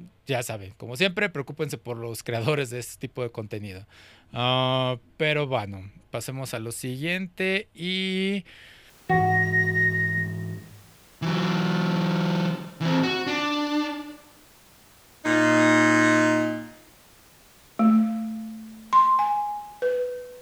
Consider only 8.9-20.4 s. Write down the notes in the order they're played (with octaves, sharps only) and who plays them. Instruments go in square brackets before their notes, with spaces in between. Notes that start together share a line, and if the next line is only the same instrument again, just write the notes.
[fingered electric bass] G#2 E3 [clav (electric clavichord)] F#4 [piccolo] A#6
[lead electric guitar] E3 F#3
E3 C4
F#4
D4
[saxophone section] A#2 D#4
[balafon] A3
C6
G#5
B4